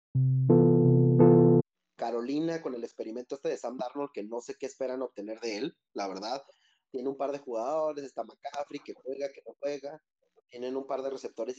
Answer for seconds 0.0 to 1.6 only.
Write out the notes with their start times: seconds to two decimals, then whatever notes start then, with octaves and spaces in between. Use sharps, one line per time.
0.15 C3
0.49 E3 B3 F4 A4
0.84 C3
1.19 E3 B3 F4 A4